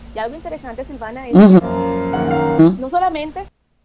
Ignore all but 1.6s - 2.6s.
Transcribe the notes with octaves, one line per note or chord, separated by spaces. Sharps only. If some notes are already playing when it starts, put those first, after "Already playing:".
Already playing: F#2 F3 A#3 F5
F#2 D#3 A#3 F#5
F5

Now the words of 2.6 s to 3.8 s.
no solamente